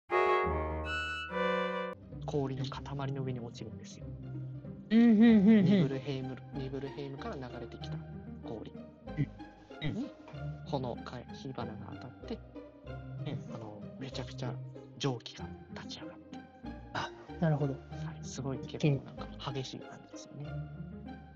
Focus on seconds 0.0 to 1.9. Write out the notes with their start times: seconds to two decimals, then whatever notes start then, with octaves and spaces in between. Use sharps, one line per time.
0.11 F#4 G#4 A#4 C#5 D#5 E5
0.45 D#2 D#3
0.86 E6 F#6
1.30 F#3 B4 C5 D5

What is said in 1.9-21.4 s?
氷の塊の上に落ちるんですよ。うん。うん。うん。ニブルヘイム、ニブルヘイムから流れてきた氷うんに炎か火花が当たって、あのめちゃくちゃ蒸気が立ち上がって、なるほど。はい、すごい結構なんか激しい感じですよね。